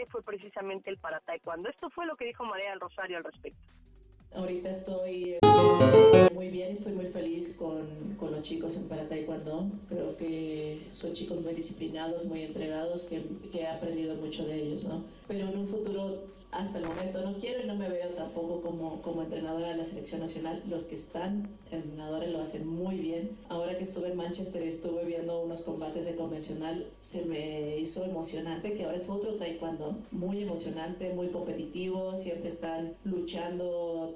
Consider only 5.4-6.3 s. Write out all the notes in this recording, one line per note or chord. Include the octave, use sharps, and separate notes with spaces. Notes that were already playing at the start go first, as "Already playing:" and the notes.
G#4
F3
C3
A4
F#3